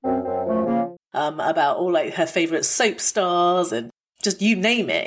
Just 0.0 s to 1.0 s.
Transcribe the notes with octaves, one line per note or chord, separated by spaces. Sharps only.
F#2 C4
F#2 C4
F3 A3
C#3 A#3